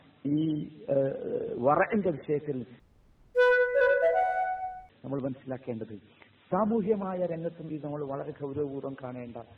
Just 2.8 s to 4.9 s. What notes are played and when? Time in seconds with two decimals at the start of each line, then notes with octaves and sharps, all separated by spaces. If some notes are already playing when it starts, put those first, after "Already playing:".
3.36 B4
3.75 C#5
3.81 B4
4.02 E5
4.14 F#5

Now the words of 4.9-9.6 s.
നമ്മൾ മനസ്സിലാക്കേണ്ടത് സാമൂഹ്യമായ രംഗത്തും ഇത് നമ്മൾ വളരെ ഗൗരവപൂർവം കാണേണ്ട